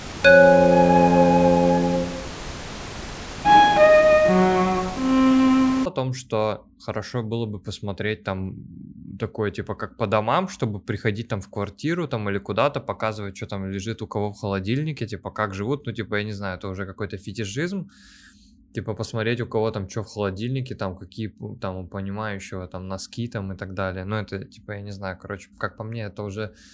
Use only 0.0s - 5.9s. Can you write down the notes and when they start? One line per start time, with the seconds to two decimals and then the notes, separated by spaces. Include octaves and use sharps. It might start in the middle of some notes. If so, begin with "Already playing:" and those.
0.24 F2 C5 C#5 G#5 F#6 D#7
3.47 G#5
3.80 D#5
4.28 F#3
4.98 C4